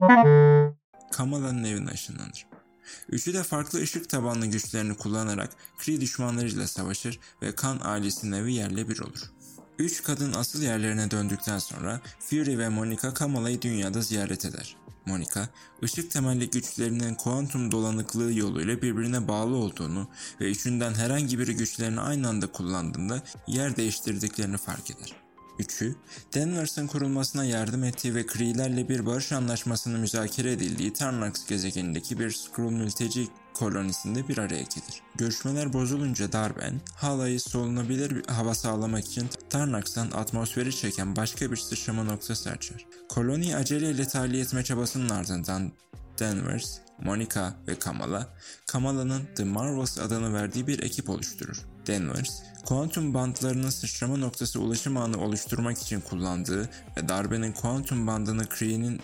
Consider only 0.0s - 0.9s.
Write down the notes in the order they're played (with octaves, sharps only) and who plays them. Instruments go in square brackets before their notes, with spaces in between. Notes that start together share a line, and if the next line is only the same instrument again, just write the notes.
[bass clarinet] F#3
B3
A#3
D3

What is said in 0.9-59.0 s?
Kamala'nın evine ışınlanır. Üçü de farklı ışık tabanlı güçlerini kullanarak Kree düşmanlarıyla savaşır ve Khan ailesinin evi yerle bir olur. Üç kadın asıl yerlerine döndükten sonra Fury ve Monica Kamala'yı dünyada ziyaret eder. Monica, ışık temelli güçlerinin kuantum dolanıklığı yoluyla birbirine bağlı olduğunu ve üçünden herhangi biri güçlerini aynı anda kullandığında yer değiştirdiklerini fark eder. Üçü, Danvers'ın kurulmasına yardım ettiği ve Kree'lerle bir barış anlaşmasının müzakere edildiği Tarnax gezegenindeki bir Skrull mülteci kolonisinde bir araya gelir. Görüşmeler bozulunca Darben, halayı solunabilir bir hava sağlamak için Tarnax'tan atmosferi çeken başka bir sıçrama noktası açar. Koloniyi aceleyle tahliye etme çabasının ardından Danvers, Monica ve Kamala, Kamala'nın The Marvels adını verdiği bir ekip oluşturur. Danvers, kuantum bantlarının sıçrama noktası ulaşım ağını oluşturmak için kullandığı ve darbenin kuantum bandını Kree'nin